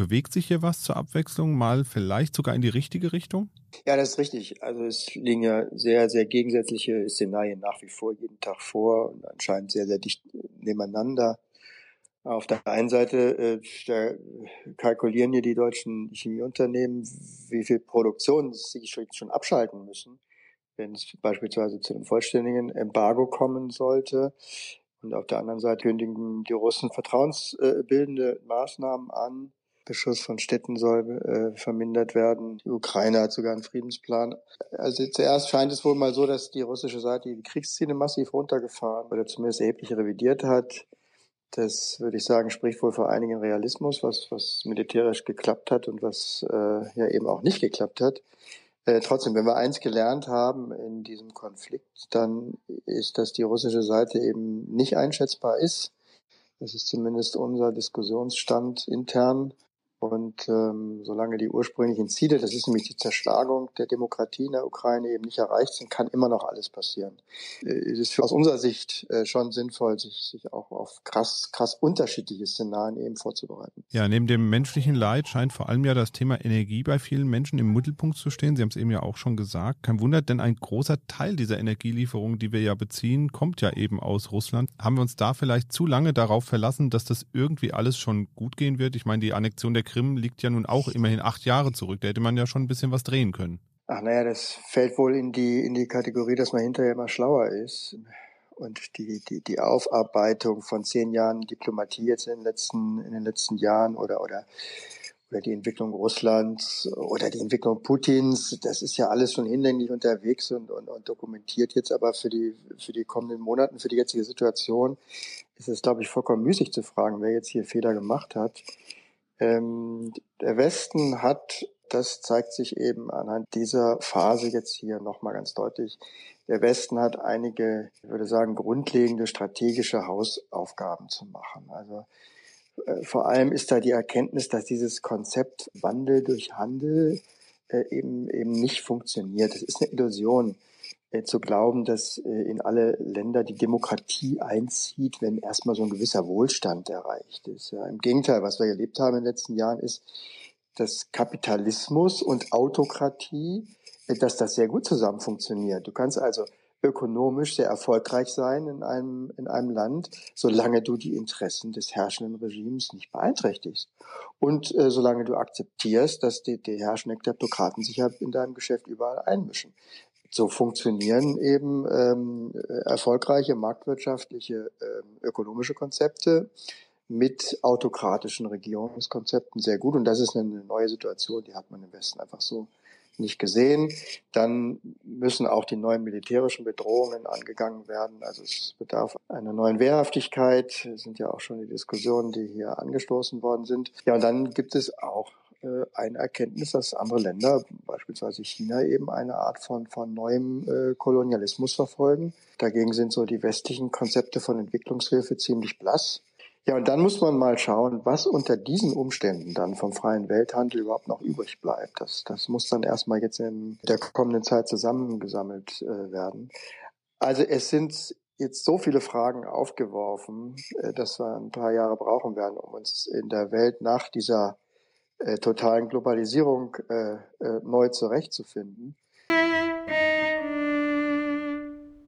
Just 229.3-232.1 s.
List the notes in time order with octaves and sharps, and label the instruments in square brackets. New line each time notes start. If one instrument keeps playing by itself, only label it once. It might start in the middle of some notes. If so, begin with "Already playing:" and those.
Already playing: [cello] E4
D#4
D4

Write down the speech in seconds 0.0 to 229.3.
Bewegt sich hier was zur Abwechslung, mal vielleicht sogar in die richtige Richtung? Ja, das ist richtig. Also es liegen ja sehr, sehr gegensätzliche Szenarien nach wie vor jeden Tag vor und anscheinend sehr, sehr dicht nebeneinander. Auf der einen Seite äh, kalkulieren hier die deutschen Chemieunternehmen, wie viel Produktion sie schon abschalten müssen wenn es beispielsweise zu einem vollständigen Embargo kommen sollte. Und auf der anderen Seite kündigen die Russen vertrauensbildende Maßnahmen an. Beschuss von Städten soll äh, vermindert werden. Die Ukraine hat sogar einen Friedensplan. Also zuerst scheint es wohl mal so, dass die russische Seite die Kriegsziele massiv runtergefahren oder zumindest erheblich revidiert hat. Das würde ich sagen, spricht wohl für einigen Realismus, was, was militärisch geklappt hat und was äh, ja eben auch nicht geklappt hat. Äh, trotzdem, wenn wir eins gelernt haben in diesem Konflikt, dann ist, dass die russische Seite eben nicht einschätzbar ist. Das ist zumindest unser Diskussionsstand intern. Und ähm, solange die ursprünglichen Ziele, das ist nämlich die Zerschlagung der Demokratie in der Ukraine, eben nicht erreicht sind, kann immer noch alles passieren. Äh, es ist aus unserer Sicht äh, schon sinnvoll, sich, sich auch auf krass, krass unterschiedliche Szenarien eben vorzubereiten. Ja, neben dem menschlichen Leid scheint vor allem ja das Thema Energie bei vielen Menschen im Mittelpunkt zu stehen. Sie haben es eben ja auch schon gesagt. Kein Wunder, denn ein großer Teil dieser Energielieferungen, die wir ja beziehen, kommt ja eben aus Russland. Haben wir uns da vielleicht zu lange darauf verlassen, dass das irgendwie alles schon gut gehen wird? Ich meine, die Annexion der Krim liegt ja nun auch immerhin acht Jahre zurück. Da hätte man ja schon ein bisschen was drehen können. Ach naja, das fällt wohl in die, in die Kategorie, dass man hinterher immer schlauer ist. Und die, die, die Aufarbeitung von zehn Jahren Diplomatie jetzt in den letzten, in den letzten Jahren oder, oder, oder die Entwicklung Russlands oder die Entwicklung Putins, das ist ja alles schon hinlänglich unterwegs und, und, und dokumentiert jetzt aber für die, für die kommenden Monaten, für die jetzige Situation ist es, glaube ich, vollkommen müßig zu fragen, wer jetzt hier Fehler gemacht hat. Ähm, der Westen hat, das zeigt sich eben anhand dieser Phase jetzt hier nochmal ganz deutlich, der Westen hat einige, ich würde sagen, grundlegende strategische Hausaufgaben zu machen. Also äh, vor allem ist da die Erkenntnis, dass dieses Konzept Wandel durch Handel äh, eben eben nicht funktioniert. Das ist eine Illusion zu glauben, dass äh, in alle Länder die Demokratie einzieht, wenn erstmal so ein gewisser Wohlstand erreicht ist. Ja, Im Gegenteil, was wir erlebt haben in den letzten Jahren ist, dass Kapitalismus und Autokratie, äh, dass das sehr gut zusammen funktioniert. Du kannst also ökonomisch sehr erfolgreich sein in einem, in einem Land, solange du die Interessen des herrschenden Regimes nicht beeinträchtigst. Und äh, solange du akzeptierst, dass die, die herrschenden Kleptokraten sich ja in deinem Geschäft überall einmischen so funktionieren eben ähm, erfolgreiche marktwirtschaftliche, ähm, ökonomische Konzepte mit autokratischen Regierungskonzepten sehr gut. Und das ist eine neue Situation, die hat man im Westen einfach so nicht gesehen. Dann müssen auch die neuen militärischen Bedrohungen angegangen werden. Also es bedarf einer neuen Wehrhaftigkeit. Das sind ja auch schon die Diskussionen, die hier angestoßen worden sind. Ja, und dann gibt es auch äh, eine Erkenntnis, dass andere Länder, beispielsweise China, eben eine Art von, von neuem äh, Kolonialismus verfolgen. Dagegen sind so die westlichen Konzepte von Entwicklungshilfe ziemlich blass. Ja, und dann muss man mal schauen, was unter diesen Umständen dann vom freien Welthandel überhaupt noch übrig bleibt. Das, das muss dann erstmal jetzt in der kommenden Zeit zusammengesammelt äh, werden. Also es sind jetzt so viele Fragen aufgeworfen, äh, dass wir ein paar Jahre brauchen werden, um uns in der Welt nach dieser äh, totalen Globalisierung äh, äh, neu zurechtzufinden.